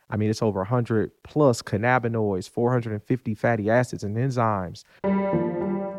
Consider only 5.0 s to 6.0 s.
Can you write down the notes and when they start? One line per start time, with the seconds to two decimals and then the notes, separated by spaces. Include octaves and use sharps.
5.04 G3
5.33 F3
5.61 G3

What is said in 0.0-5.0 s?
I mean, it's over 100 plus cannabinoids, 450 fatty acids and enzymes,